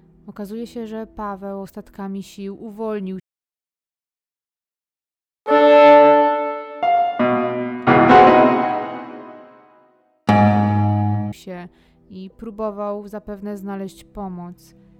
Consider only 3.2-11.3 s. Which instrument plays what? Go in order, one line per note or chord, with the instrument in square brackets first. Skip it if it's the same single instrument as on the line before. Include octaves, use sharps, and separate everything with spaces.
[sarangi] D4 [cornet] A4
[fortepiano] F5
B2
C#2 G#2 B2 E3
B3 C4 F#4 G#4 F#5 C6
D#4 E4 D#5
[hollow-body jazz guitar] G#2